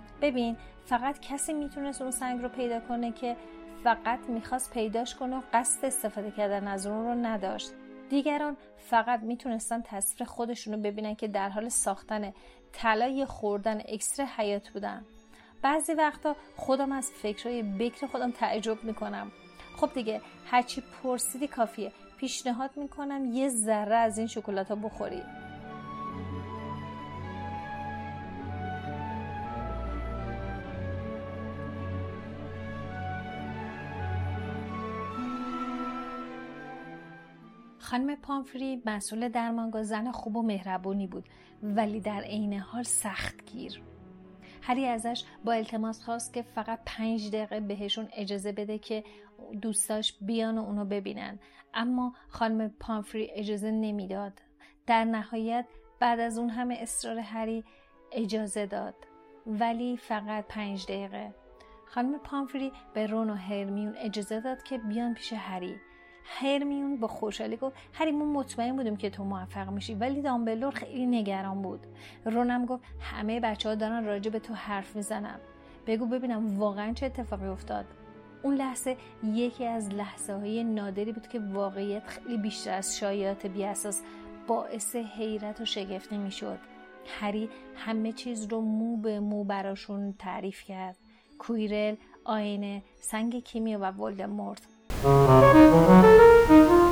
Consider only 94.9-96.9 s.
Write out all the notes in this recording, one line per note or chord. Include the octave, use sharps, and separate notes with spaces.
C#3
C3
C#5
D#4
E3
F#3
A4
A#4
D#4
F4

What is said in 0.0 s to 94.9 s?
ببین فقط کسی می‌تونست اون سنگ رو پیدا کنه که فقط می‌خواست پیداش کنه و قصد استفاده کردن از اون رو نداشت. دیگران فقط می‌تونستن تصویر خودشونو ببینن که در حال ساختن طلای خوردن اکستر حیات بودن. بعضی وقتا خودم از فکرهای بکر خودم تعجب می‌کنم. خب دیگه هرچی پرسیدی کافیه. پیشنهاد می‌کنم یه ذره از این شکلات ها بخوری. خانم پامفری مسئول درمانگاه زن خوب و مهربونی بود ولی در عین حال سخت گیر. هری ازش با التماس خواست که فقط پنج دقیقه بهشون اجازه بده که دوستاش بیان و اونو ببینن. اما خانم پامفری اجازه نمی‌داد. در نهایت بعد از اون همه اصرار هری اجازه داد. ولی فقط پنج دقیقه. خانم پامفری به رون و هرمیون اجازه داد که بیان پیش هری. هرمیون با خوشحالی گفت هریمون مطمئن بودیم که تو موفق میشی ولی دامبلور خیلی نگران بود. رونم گفت همه بچه ها دارن راجع به تو حرف می‌زنم بگو ببینم واقعا چه اتفاقی افتاد. اون لحظه یکی از لحظه های نادری بود که واقعیت خیلی بیشتر از شایعات بیاساس باعث حیرت و شگفتی می‌شد. هری همه چیز رو مو به مو براشون تعریف کرد. کویرل آینه سنگ کیمیا و ولدمورت.